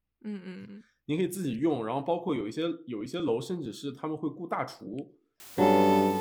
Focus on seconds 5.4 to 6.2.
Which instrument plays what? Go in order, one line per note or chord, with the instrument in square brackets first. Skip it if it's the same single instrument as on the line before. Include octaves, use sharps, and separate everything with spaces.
[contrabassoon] G2 [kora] F#3 C#4 [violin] B3 A4